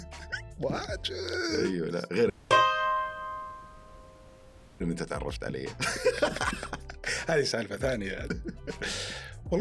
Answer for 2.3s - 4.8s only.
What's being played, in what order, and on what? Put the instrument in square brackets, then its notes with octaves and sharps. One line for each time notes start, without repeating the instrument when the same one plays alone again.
[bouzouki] C5 D#5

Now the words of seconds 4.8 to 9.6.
ان انت تعرفت علي هذه سالفة ثانية. والله